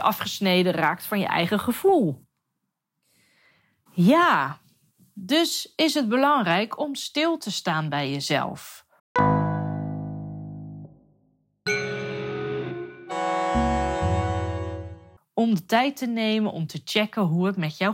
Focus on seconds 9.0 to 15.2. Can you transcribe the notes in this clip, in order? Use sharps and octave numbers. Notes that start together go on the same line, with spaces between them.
G#1 B4
C2 F#3 G#4 F#6 C#7 D7
F4
E3 F#3 F#4
C#2 A#3
F2 G#2 F3